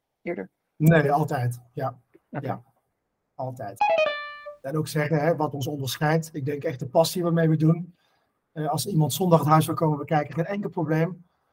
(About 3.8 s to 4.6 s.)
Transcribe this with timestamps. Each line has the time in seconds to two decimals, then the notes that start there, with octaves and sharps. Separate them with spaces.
3.81 G#5
3.90 E5
3.98 D#5
4.06 D5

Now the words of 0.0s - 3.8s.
eerder? Nee, altijd. Ja. ja. Altijd.